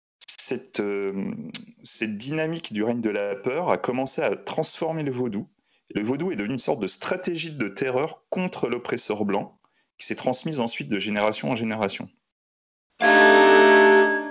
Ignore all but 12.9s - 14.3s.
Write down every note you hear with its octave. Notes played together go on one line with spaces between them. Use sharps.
A3 D4 D#4 G4 F5 G#6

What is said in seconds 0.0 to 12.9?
cette, euh, cette dynamique du règne de la peur a commencé à transformer le vaudou. le vaudou est devenu une sorte de stratégie de terreur contre l'oppresseur blanc qui s'est transmise ensuite de génération en génération.